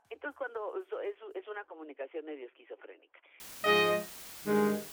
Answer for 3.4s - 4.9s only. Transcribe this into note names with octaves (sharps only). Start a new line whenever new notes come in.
G#2 F3 G#3 D#5
G2 D#3 G#3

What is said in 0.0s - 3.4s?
Entonces cuando es, es una comunicación medio esquizofrénica.